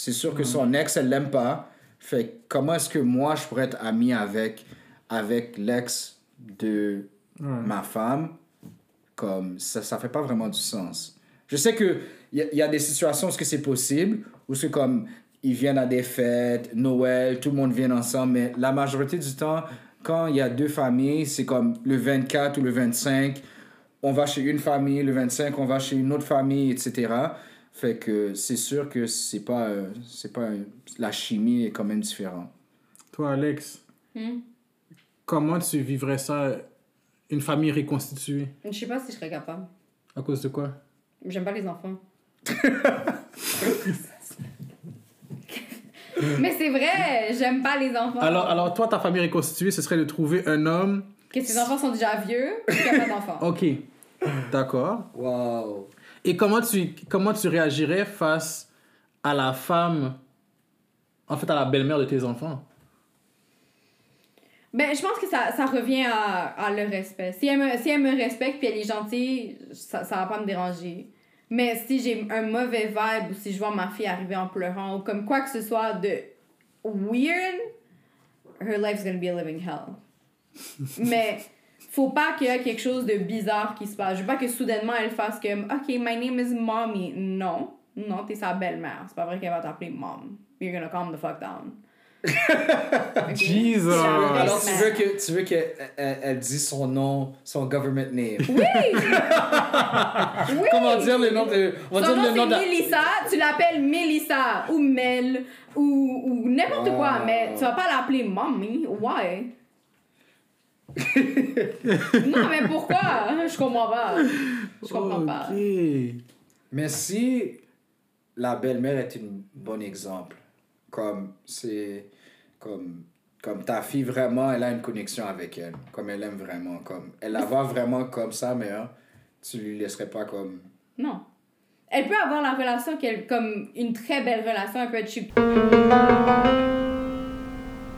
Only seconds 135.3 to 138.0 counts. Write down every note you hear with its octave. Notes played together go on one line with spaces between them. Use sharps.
A#3
A3
A#3
B3
A#3
B3
C4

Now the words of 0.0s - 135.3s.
C'est sûr que son ex, elle l'aime pas. Fait que comment est-ce que moi, je pourrais être ami avec, avec l'ex de ma femme? Comme, ça, ça fait pas vraiment du sens. Je sais que il y, a- y a des situations où c'est possible, où c'est comme, ils viennent à des fêtes, Noël, tout le monde vient ensemble, mais la majorité du temps, quand il y a deux familles, c'est comme le 24 ou le 25, on va chez une famille, le 25, on va chez une autre famille, etc. Fait que c'est sûr que c'est pas, euh, c'est pas, euh, la chimie est quand même différente. Toi, Alex, Hmm? Comment tu vivrais ça, une famille reconstituée? Je sais pas si je serais capable. À cause de quoi? J'aime pas les enfants. Mais c'est vrai, j'aime pas les enfants. alors, alors, toi, ta famille reconstituée, ce serait de trouver un homme. Que tes enfants sont déjà vieux, qu'il n'y a pas d'enfants. Ok. D'accord. Wow. Et comment tu, comment tu réagirais face à la femme, en fait, à la belle-mère de tes enfants? Ben, je pense que ça, ça revient à, à le respect. Si elle, me, si elle me respecte puis elle est gentille, ça, ça va pas me déranger. Mais si j'ai un mauvais vibe ou si je vois ma fille arriver en pleurant ou comme quoi que ce soit de weird, her life's gonna be a living hell. Mais faut pas qu'il y ait quelque chose de bizarre qui se passe. Je veux pas que soudainement elle fasse comme OK, my name is mommy. Non. Non, t'es sa belle-mère. C'est pas vrai qu'elle va t'appeler mom. You're gonna calm the fuck down. Jesus. Alors, tu veux que tu veux qu'elle elle, elle dise son nom, son government name? Oui! oui! Comment dire le nom de. On va Son dire nom le nom c'est de. Mélissa, tu l'appelles Mélissa ou Mel ou, ou n'importe quoi, mais tu vas pas l'appeler mommy. Why? non, mais pourquoi? Je comprends pas. Je comprends pas. Ok. Mais si la belle-mère est un bon exemple, comme c'est. Comme, comme ta fille vraiment, elle a une connexion avec elle, comme elle aime vraiment, comme elle la voit vraiment comme sa mère, tu lui laisserais pas comme. Non. Elle peut avoir la relation qu'elle, comme une très belle relation, elle peut être, she,